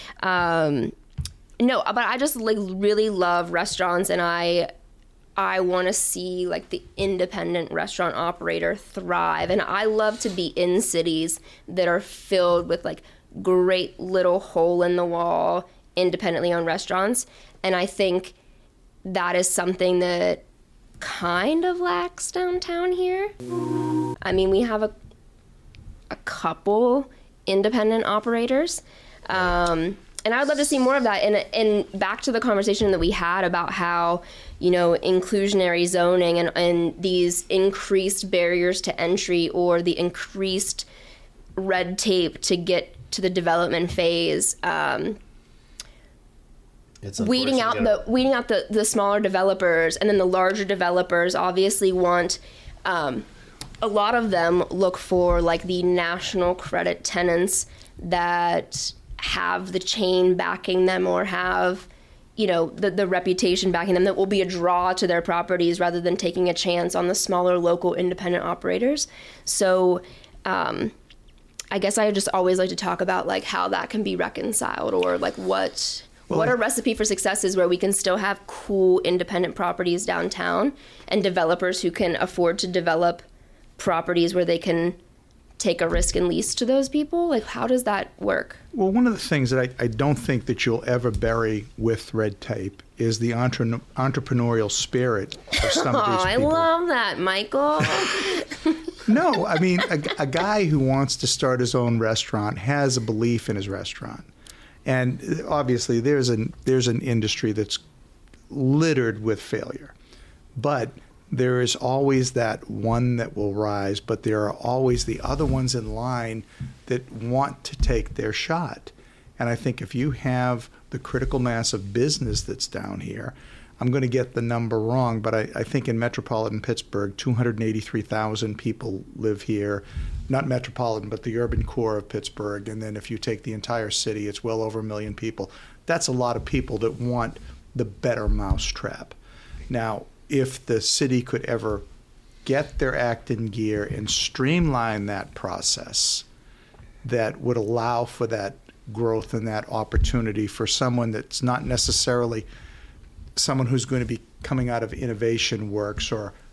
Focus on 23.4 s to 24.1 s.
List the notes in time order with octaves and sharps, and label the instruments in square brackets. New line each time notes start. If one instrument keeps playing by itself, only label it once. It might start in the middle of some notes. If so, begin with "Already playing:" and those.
Already playing: [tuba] B2
[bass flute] F4
D#4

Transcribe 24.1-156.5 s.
I mean, we have a a couple independent operators. Um, and I would love to see more of that. And and back to the conversation that we had about how you know inclusionary zoning and and these increased barriers to entry or the increased red tape to get to the development phase. Um, weeding out the weeding out the, the smaller developers and then the larger developers obviously want um, a lot of them look for like the national credit tenants that have the chain backing them or have you know the, the reputation backing them that will be a draw to their properties rather than taking a chance on the smaller local independent operators. So um, i guess i just always like to talk about like how that can be reconciled or like what well, what a recipe for success is where we can still have cool independent properties downtown and developers who can afford to develop properties where they can take a risk and lease to those people? Like, how does that work? Well, one of the things that I, I don't think that you'll ever bury with red tape is the entre- entrepreneurial spirit of some of these oh, people. I love that, Michael. no, I mean, a, a guy who wants to start his own restaurant has a belief in his restaurant. And obviously, there's an, there's an industry that's littered with failure. But there is always that one that will rise, but there are always the other ones in line that want to take their shot. And I think if you have the critical mass of business that's down here, I'm going to get the number wrong, but I, I think in metropolitan Pittsburgh, 283,000 people live here. Not metropolitan, but the urban core of Pittsburgh. And then if you take the entire city, it's well over a million people. That's a lot of people that want the better mousetrap. Now, if the city could ever get their act in gear and streamline that process that would allow for that growth and that opportunity for someone that's not necessarily someone who's going to be coming out of Innovation Works or